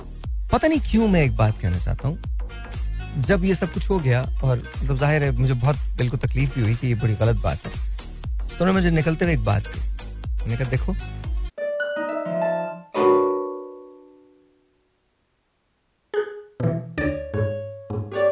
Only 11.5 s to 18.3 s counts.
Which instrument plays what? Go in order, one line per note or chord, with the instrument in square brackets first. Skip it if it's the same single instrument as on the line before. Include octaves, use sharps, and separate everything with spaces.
[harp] D5
F#6
D#4
E5
F3
A5
[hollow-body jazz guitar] D4 F#4 A#4 B4 C#5 D#5
[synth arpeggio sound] G#4 F#6
B2 E3
[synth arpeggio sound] D2 D5 A6 [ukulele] C#5
[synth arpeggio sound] G#2 [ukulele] C#5
[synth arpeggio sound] G#2
[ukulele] G4 C#5 D5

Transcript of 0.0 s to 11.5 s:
पता नहीं क्यों मैं एक बात कहना चाहता हूँ। जब ये सब कुछ हो गया और मतलब ज़ाहिर है मुझे बहुत दिल को तकलीफ़ भी हुई कि ये बड़ी गलत बात है तो उन्होंने मुझे निकलते हुए एक बात की। मैंने कहा, देखो,